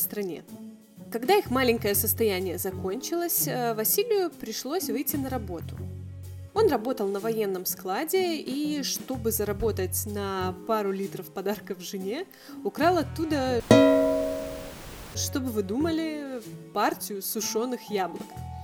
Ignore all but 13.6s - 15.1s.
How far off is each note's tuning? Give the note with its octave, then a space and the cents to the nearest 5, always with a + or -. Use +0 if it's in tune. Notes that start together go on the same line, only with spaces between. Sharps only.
C#4 -10 B4 +0 D#5 +35